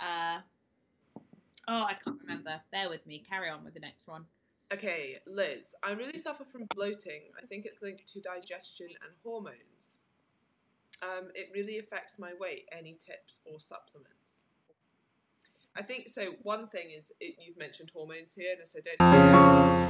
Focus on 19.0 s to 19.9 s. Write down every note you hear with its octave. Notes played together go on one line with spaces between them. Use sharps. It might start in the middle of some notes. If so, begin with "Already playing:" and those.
Already playing: F2
C#3
F2 C#6